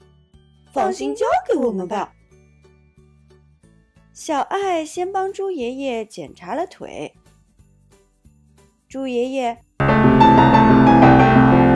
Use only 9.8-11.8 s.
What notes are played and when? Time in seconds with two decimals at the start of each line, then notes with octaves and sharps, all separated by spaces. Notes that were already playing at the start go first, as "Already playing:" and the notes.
Already playing: C#2
9.88 A3
10.04 C3
10.20 E3 A5
10.37 C2 A#5
10.53 A3 A5
10.69 C3
10.86 E3 G#5
11.02 C2 G5
11.19 A3 G5
11.35 C3
11.52 F3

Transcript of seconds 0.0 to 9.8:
：“放心，交给我们吧。”小爱先帮猪爷爷检查了腿。猪爷爷，